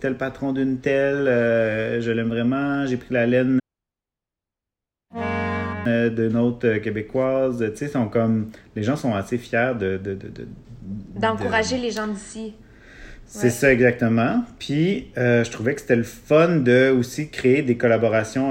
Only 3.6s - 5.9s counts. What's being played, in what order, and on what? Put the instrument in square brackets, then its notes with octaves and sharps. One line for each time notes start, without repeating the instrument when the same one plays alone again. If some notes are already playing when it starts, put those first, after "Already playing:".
[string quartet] F#2 G#3 [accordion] A#3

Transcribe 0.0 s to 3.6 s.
tel patron d'une telle, euh, je l'aime vraiment, j'ai pris la laine